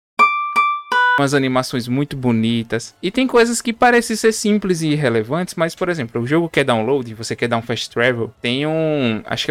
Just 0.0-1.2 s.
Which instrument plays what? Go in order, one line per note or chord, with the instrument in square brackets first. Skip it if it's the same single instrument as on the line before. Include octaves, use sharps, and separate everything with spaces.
[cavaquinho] D6
D6
B4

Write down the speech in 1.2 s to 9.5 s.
umas animações muito bonitas e tem coisas que parecem ser simples e irrelevantes, mas por exemplo, o jogo quer download, você quer dar um fast travel, tem um, acho que